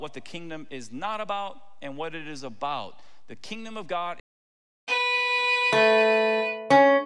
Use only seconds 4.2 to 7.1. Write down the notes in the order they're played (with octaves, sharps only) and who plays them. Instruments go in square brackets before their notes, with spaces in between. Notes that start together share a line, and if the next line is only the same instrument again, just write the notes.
[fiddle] B4
[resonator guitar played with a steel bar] A3
C#4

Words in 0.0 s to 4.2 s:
what the kingdom is not about and what it is about. The kingdom of God